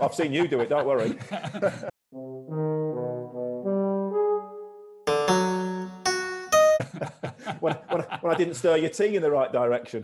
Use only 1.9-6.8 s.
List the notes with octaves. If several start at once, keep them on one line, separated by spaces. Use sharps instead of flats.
C3
D#3
B2
B2
G3
G#4
D3
F#3
F#4
D#5